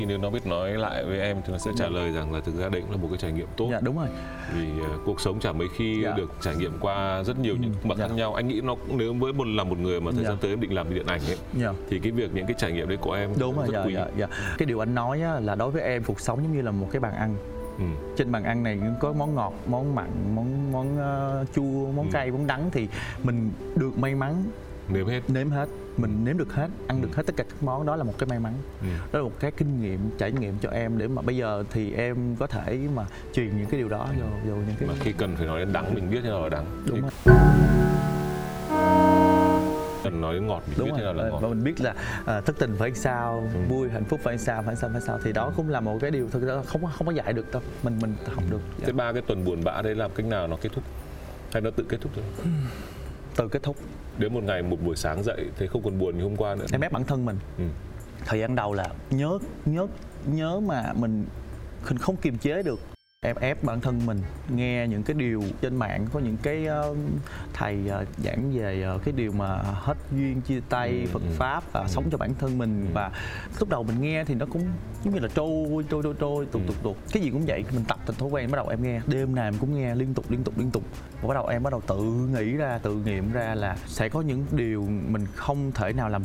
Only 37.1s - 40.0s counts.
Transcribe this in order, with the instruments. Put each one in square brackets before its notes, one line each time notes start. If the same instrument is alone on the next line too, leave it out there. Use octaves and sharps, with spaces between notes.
[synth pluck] G#1 B2 F#6 [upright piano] D2 F#3
[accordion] F#2 D#4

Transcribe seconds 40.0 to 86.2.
cần nói đến ngọt mình Đúng biết rồi. thế nào là ngọt. và mình biết là à, thất tình phải sao ừ. vui hạnh phúc phải sao phải sao phải sao. Thì đó cũng là một cái điều thực ra không không có dạy được đâu. Mình mình học được. Thế ba cái tuần buồn bã đấy làm cách nào nó kết thúc? Hay nó tự kết thúc thôi? Tự kết thúc đến một ngày một buổi sáng dậy thì không còn buồn như hôm qua nữa. Em ép bản thân mình. Ừ. Thời gian đầu là nhớ nhớ nhớ mà mình mình không kiềm chế được em ép bản thân mình nghe những cái điều trên mạng có những cái uh, thầy uh, giảng về uh, cái điều mà hết duyên chia tay ừ, Phật ừ. pháp và ừ. sống cho bản thân mình ừ. và lúc đầu mình nghe thì nó cũng giống như là trôi trôi trôi trôi tục ừ. tục tục cái gì cũng vậy mình tập thành thói quen bắt đầu em nghe đêm nào em cũng nghe liên tục liên tục liên tục và bắt đầu em bắt đầu tự nghĩ ra tự nghiệm ra là sẽ có những điều mình không thể nào làm